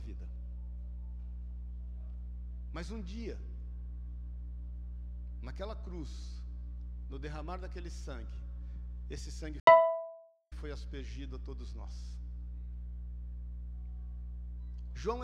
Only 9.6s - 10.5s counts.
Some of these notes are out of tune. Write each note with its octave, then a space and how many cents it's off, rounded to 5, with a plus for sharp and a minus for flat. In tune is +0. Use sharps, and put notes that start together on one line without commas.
E5 +0 B5 +10